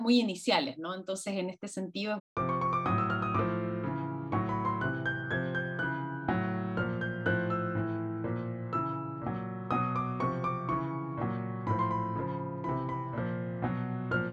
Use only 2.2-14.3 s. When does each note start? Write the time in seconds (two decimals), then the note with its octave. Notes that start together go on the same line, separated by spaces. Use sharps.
2.37 C3 F3 D6
2.49 C#6
2.61 C#6
2.73 D6
2.86 A2 F#3 D#6
2.98 E6
3.10 F6
3.22 D#6
3.34 A2 F3 D6
3.83 C#3 E3
4.32 A2 F#3 C#6
4.49 B5
4.65 C6
4.81 C3 E3 F#6
5.06 G6
5.31 C3 F3 G#6
5.55 G6
5.79 C#3 E3 F#6
6.28 A2 F#3
6.77 A#2 F3 F6
7.01 G6
7.26 A2 F3 F#6
7.50 E6
7.75 A2 E3
8.24 A#2 F3
8.73 C#3 E3 E6
9.21 A#2 F#3
9.71 B2 F#3 D#6
9.96 D6
10.20 C3 F3 C#6
10.44 D6
10.68 C#3 E3 C#6
11.17 A#2 F#3
11.67 A2 F3 B5
11.79 C6
11.91 B5
12.15 C#3 F3
12.64 C3 E3 B5
12.89 B5
13.13 A#2 F3
13.62 B2 F#3
14.11 A#2 F3 F6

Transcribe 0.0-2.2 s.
muy iniciales, ¿no? Entonces, en este sentido es